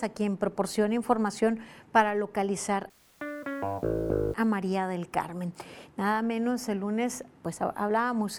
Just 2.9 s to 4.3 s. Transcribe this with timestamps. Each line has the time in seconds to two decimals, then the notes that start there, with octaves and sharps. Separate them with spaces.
3.21 D4
3.46 C#4
3.62 G2
3.83 A1
4.10 G#1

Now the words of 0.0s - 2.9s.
a quien proporcione información para localizar